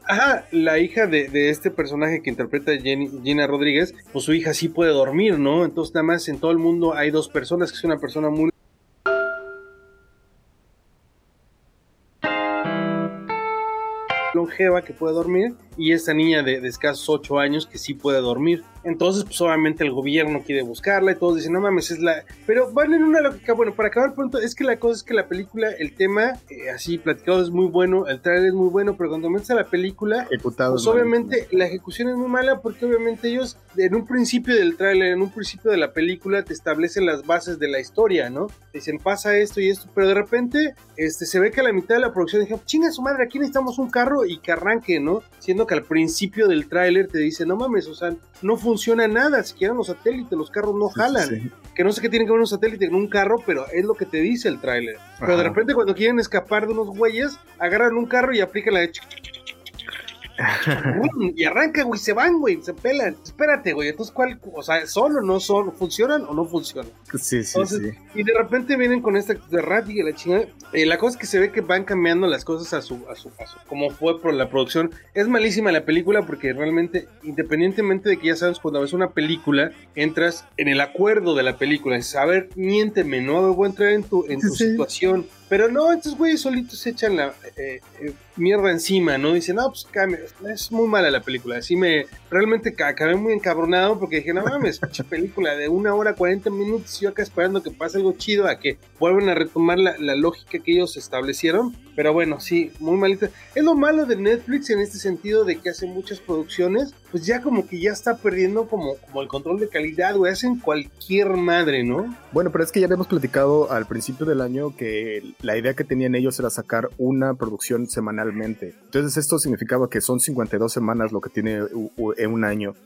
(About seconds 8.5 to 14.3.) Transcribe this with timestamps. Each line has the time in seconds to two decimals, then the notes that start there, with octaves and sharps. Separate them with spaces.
9.06 G4 E5 F6
12.24 D#4 G#4 C5 F5
12.65 E3 G3 E4
13.29 A4
14.10 C5 F5 G5 C6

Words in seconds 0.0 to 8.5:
Ajá, la hija de, de este personaje que interpreta Jenny- Gina Rodríguez, pues su hija sí puede dormir, ¿no? Entonces nada más en todo el mundo hay dos personas, que es una persona muy